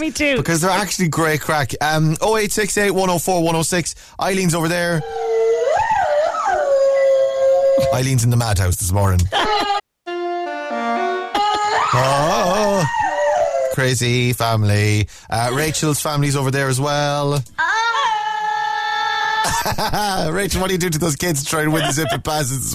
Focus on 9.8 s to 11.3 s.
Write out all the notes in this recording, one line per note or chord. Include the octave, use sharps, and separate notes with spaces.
F4
D4
A#3
F#4